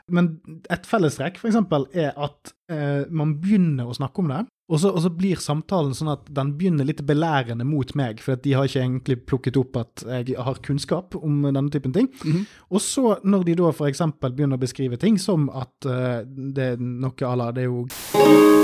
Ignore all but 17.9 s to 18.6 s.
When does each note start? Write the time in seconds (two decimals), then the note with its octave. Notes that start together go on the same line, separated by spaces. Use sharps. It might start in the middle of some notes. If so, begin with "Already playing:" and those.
18.14 G#3
18.20 C#5
18.25 D#4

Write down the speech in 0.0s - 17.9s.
Men et fellestrekk, for eksempel, er at uh, man begynner å snakke om det. Og så, og så, blir samtalen sånn at den begynner litt belærende mot meg, for de har ikke egentlig plukket opp at jeg har kunnskap om denne typen ting. Mm -hmm. Og så, når de da f.eks. begynner å beskrive ting som at uh, det er noe à la det er jo